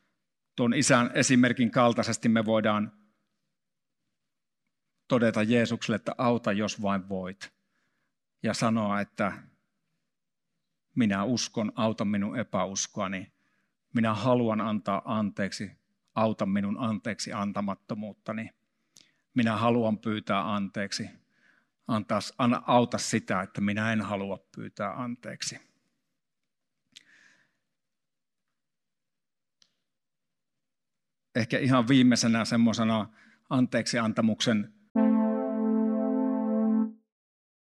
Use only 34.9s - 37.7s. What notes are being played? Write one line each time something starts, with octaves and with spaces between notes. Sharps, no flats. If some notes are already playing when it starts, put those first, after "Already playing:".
A3 C4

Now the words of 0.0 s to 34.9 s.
Tuon isän esimerkin kaltaisesti me voidaan todeta Jeesukselle, että auta jos vain voit. Ja sanoa, että minä uskon, auta minun epäuskoani. Minä haluan antaa anteeksi, auta minun anteeksi antamattomuuttani. Minä haluan pyytää anteeksi, antaa, auta sitä, että minä en halua pyytää anteeksi. Ehkä ihan viimeisenä semmoisena anteeksi antamuksen